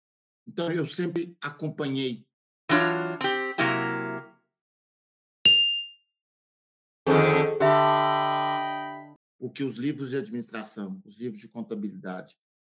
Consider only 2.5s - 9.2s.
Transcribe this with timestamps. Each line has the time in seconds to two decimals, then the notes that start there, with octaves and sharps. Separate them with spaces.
2.69 E3 F#3 D4 F4 C#5
3.21 C4 G4
3.58 C3 F#3 A#3 E4 G4
5.45 F7
7.07 F2 D3 D#3 G#4 A4 C5
7.60 D3 G4 D#5 E5 G5 B5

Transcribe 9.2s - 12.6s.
o que os livros de administração, os livros de contabilidade